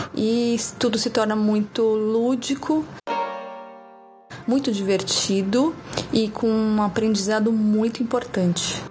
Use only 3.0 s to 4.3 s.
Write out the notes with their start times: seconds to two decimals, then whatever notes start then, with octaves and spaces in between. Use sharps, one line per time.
3.07 G3 A#3 A#4 C#5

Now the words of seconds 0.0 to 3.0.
e tudo se torna muito lúdico,